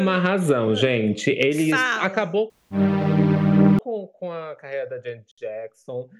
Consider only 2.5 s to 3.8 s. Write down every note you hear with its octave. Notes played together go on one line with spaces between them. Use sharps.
G2 D#3 G3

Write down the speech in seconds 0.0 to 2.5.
uma razão, gente. Ele Fala. acabou